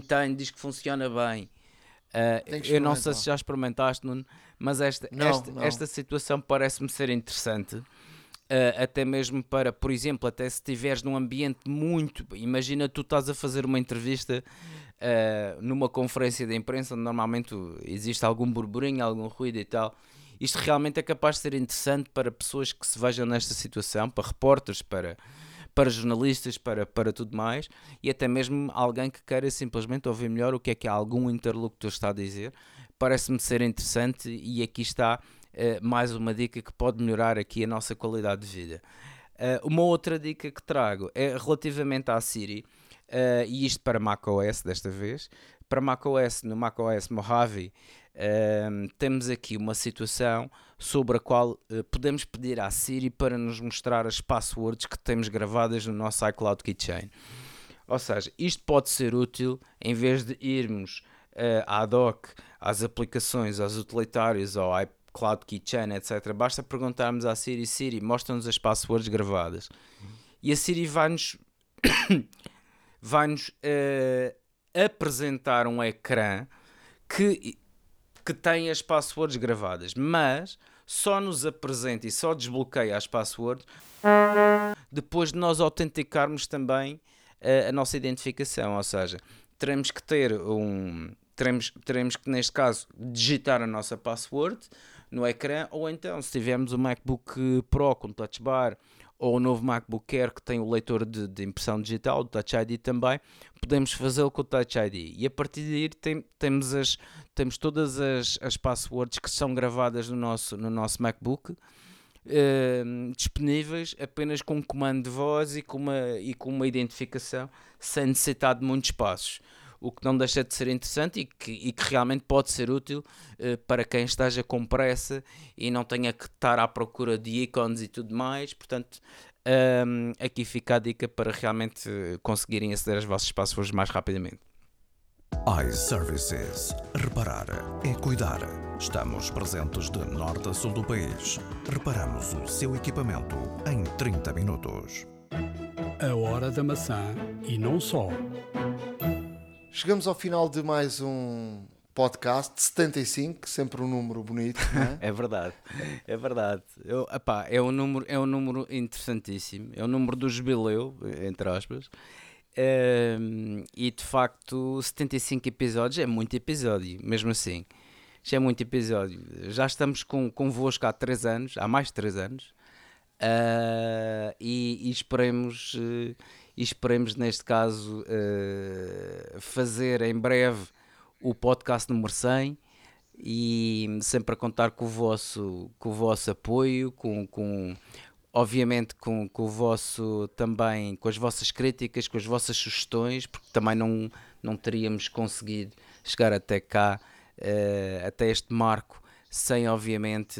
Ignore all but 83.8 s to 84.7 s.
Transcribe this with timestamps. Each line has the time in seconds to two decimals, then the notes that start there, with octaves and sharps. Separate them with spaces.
84.04 G#3
84.34 G#3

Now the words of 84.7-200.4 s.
depois de nós autenticarmos também uh, a nossa identificação, ou seja, teremos que ter um teremos, teremos que, neste caso, digitar a nossa password no ecrã, ou então, se tivermos o MacBook Pro com Touch Bar ou o novo MacBook Air que tem o leitor de, de impressão digital, o Touch ID também, podemos fazê-lo com o Touch ID. E a partir daí tem, temos, as, temos todas as, as passwords que são gravadas no nosso, no nosso MacBook. Uh, disponíveis apenas com um comando de voz e com uma, e com uma identificação sem necessidade de muitos passos o que não deixa de ser interessante e que, e que realmente pode ser útil uh, para quem esteja com pressa e não tenha que estar à procura de ícones e tudo mais. Portanto, um, aqui fica a dica para realmente conseguirem aceder às vossas passwords mais rapidamente. iServices. Reparar é cuidar. Estamos presentes de norte a sul do país. Reparamos o seu equipamento em 30 minutos. A hora da maçã e não só. Chegamos ao final de mais um podcast 75, sempre um número bonito, é? é? verdade, é verdade. Eu, epá, é, um número, é um número interessantíssimo, é o um número do jubileu, entre aspas. Um, e de facto, 75 episódios é muito episódio, mesmo assim. Já é muito episódio. Já estamos com, convosco há 3 anos, há mais de 3 anos. Uh, e, e, esperemos, uh, esperemos neste caso uh, fazer em breve o podcast número 100 e sempre a contar com o vosso, com o vosso apoio, com, com obviamente com, com o vosso também com as vossas críticas, com as vossas sugestões, porque também não, não teríamos conseguido chegar até cá, até este marco sem obviamente